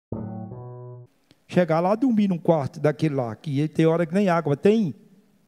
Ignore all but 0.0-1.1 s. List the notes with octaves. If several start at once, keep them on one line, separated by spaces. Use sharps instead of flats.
A2 F#3
B2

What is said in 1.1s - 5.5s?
chegar lá dormir num quarto daquele lá, que tem hora que nem água tem,